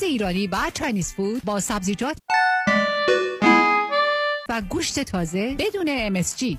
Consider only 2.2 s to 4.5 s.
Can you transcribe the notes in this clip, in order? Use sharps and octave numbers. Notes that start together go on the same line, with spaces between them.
F#5 A5 A6
G#3 D5 B6
F#4 B4
G#3 B3 E4 G#4
D5